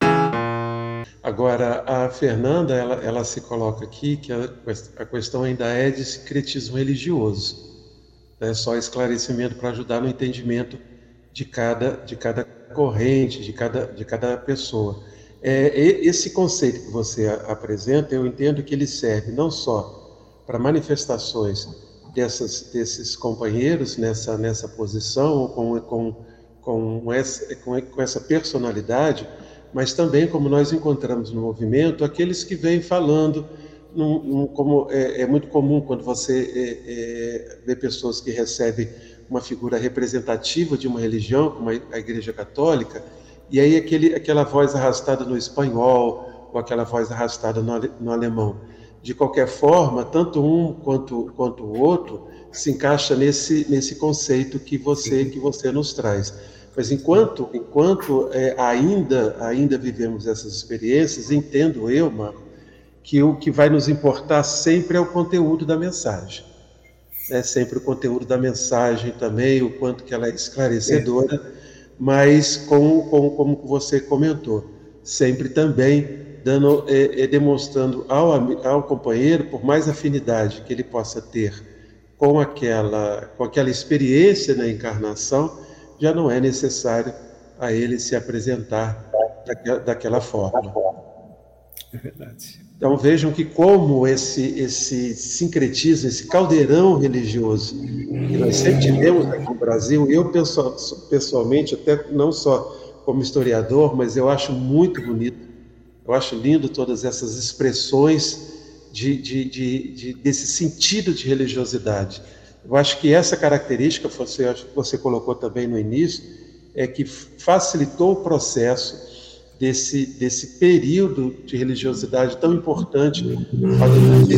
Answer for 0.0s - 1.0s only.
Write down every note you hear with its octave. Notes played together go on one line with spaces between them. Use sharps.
C#3 E3
A#2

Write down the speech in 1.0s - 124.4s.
Agora, a Fernanda, ela, ela se coloca aqui que a, a questão ainda é de secretismo religioso. É só esclarecimento para ajudar no entendimento de cada, de cada corrente, de cada, de cada pessoa. É, esse conceito que você apresenta, eu entendo que ele serve não só para manifestações dessas, desses companheiros nessa, nessa posição, com, com, com, essa, com, com essa personalidade, mas também, como nós encontramos no movimento, aqueles que vêm falando, num, num, como é, é, muito comum quando você é, é, vê pessoas que recebem uma figura representativa de uma religião, como a Igreja Católica, e aí aquele, aquela voz arrastada no espanhol, ou aquela voz arrastada no, no alemão. De qualquer forma, tanto um quanto, quanto o outro se encaixa nesse, nesse conceito que você, que você nos traz. Mas enquanto, enquanto é, ainda, ainda vivemos essas experiências, entendo eu, Marco, que o que vai nos importar sempre é o conteúdo da mensagem. É sempre o conteúdo da mensagem também, o quanto que ela é esclarecedora, é. mas como, como, como você comentou, sempre também dando, é, é, demonstrando ao, ao companheiro, por mais afinidade que ele possa ter com aquela, com aquela experiência na encarnação, já não é necessário a ele se apresentar daquela, forma. É verdade. Então vejam que como esse, esse sincretismo, esse caldeirão religioso que nós sempre tivemos aqui no Brasil, eu pessoalmente, até não só como historiador, mas eu acho muito bonito, eu acho lindo todas essas expressões de, de, de desse sentido de religiosidade. Eu acho que essa característica, você, você colocou também no início, é que facilitou o processo desse, desse período de religiosidade tão importante